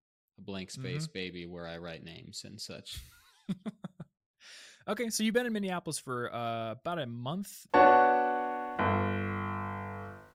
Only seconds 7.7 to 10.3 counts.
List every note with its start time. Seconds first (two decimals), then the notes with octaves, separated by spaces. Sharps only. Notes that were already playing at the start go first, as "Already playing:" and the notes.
7.74 B3 D4 F#4 C#5 A5
8.79 G1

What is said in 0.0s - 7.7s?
a blank Mm-hmm. space baby where I write names and such. okay, so you've been in Minneapolis for uh, about a month.